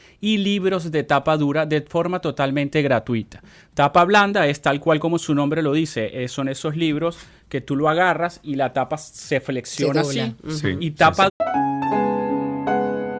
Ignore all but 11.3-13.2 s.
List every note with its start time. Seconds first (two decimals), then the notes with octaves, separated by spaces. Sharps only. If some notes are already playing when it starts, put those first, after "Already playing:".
11.40 E5
11.47 F#5
11.54 C#3 G#5
11.82 A5
11.91 G#3 B3 G#5
12.29 C#3
12.67 G#3 B3 F#5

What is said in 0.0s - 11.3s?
y libros de tapa dura de forma totalmente gratuita. Tapa blanda es tal cual como su nombre lo dice, eh, son esos libros que tú lo agarras y la tapa se flexiona así. Sí, y tapa sí.